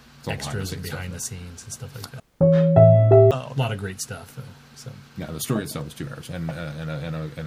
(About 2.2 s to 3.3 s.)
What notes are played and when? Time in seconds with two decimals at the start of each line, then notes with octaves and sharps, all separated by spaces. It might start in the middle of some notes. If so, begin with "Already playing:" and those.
2.41 E3 C#5
2.76 A2 E5
3.11 G4 E5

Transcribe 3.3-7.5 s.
Oh, A lot of great stuff, though. So Yeah, the story itself is two hours, and uh, and, a, and, a, and